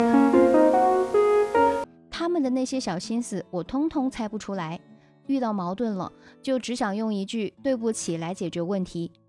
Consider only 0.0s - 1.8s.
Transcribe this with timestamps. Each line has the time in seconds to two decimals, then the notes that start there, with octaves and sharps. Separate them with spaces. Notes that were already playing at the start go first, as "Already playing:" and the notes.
Already playing: A#3
0.13 C#4
0.33 C4 F4
0.54 D#4
0.73 F#4
1.14 G#4
1.54 C#4 A#4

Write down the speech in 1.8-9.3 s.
他们的那些小心思我通通猜不出来。遇到矛盾了，就只想用一句对不起来解决问题，